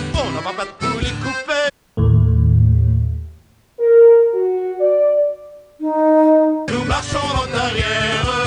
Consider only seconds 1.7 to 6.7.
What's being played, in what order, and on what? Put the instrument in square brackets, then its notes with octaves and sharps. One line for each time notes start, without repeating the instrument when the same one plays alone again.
[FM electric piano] D#2 A2 A3
[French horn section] A#4
F#4
D5
[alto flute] D#4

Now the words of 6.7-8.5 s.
Nous marchons vent arrière,